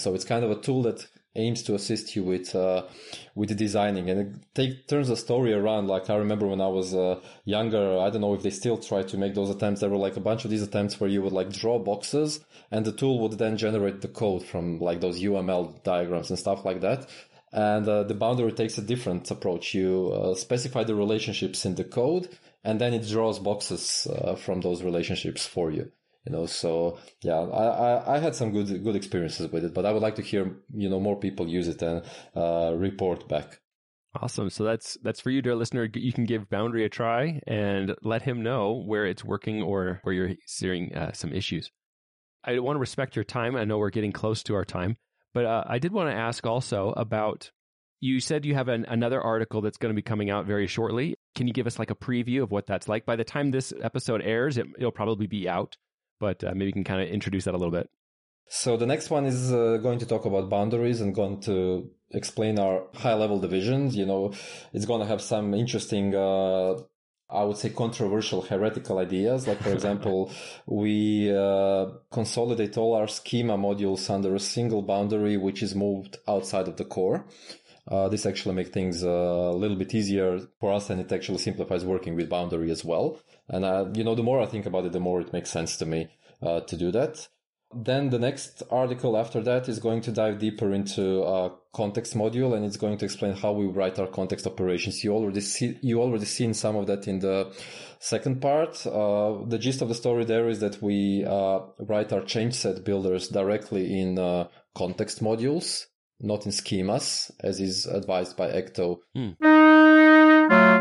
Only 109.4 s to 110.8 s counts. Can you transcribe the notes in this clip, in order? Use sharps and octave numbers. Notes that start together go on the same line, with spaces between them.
D#4
F#3 A3 F4